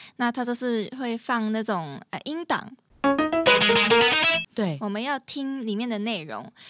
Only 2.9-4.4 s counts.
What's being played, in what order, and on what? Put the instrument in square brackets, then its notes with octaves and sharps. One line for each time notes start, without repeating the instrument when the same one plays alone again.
[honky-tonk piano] C#4
D#4
E4
[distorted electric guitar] G#3 [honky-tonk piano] B4
[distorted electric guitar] G#3
[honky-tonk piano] A#4
[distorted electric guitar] G#3
[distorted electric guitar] A#3 [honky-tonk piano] A#4
[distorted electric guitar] B3
D#4
E4